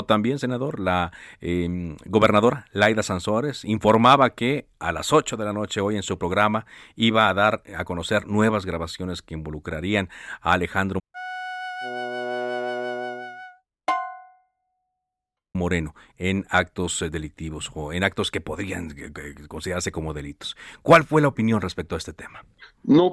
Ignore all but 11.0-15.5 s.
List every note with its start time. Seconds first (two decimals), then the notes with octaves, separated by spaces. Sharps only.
11.15 F#5
11.84 B2
13.88 F5 F#5 C6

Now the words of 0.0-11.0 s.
también, senador, la em, gobernadora Laida Sansores informaba que a las 8 de la noche hoy en su programa iba a dar a conocer nuevas grabaciones que involucrarían a Alejandro